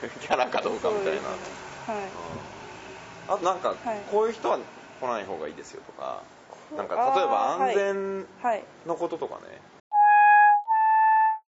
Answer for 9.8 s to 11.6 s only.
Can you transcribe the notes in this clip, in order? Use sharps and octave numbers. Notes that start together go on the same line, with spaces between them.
G#5
A5